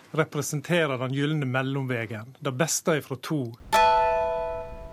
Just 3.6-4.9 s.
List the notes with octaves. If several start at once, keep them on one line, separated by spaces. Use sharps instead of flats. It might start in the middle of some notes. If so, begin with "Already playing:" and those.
B4 E5 A5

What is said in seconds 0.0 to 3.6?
representerer den gylne mellomvegen. Det beste fra to,